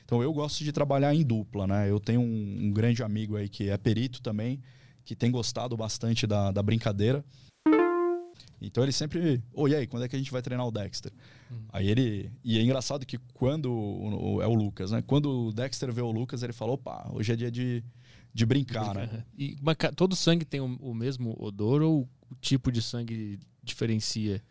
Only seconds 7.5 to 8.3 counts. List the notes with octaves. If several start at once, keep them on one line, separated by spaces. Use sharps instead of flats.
D#4
A4
F4